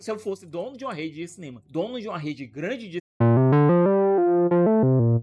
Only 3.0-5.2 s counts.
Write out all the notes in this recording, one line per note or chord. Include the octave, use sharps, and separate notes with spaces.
A#2
C3
D3
F3
G3
F3
F3
A3
C3
A#2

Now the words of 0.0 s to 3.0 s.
Se eu fosse dono de uma rede de cinema, dono de uma rede grande de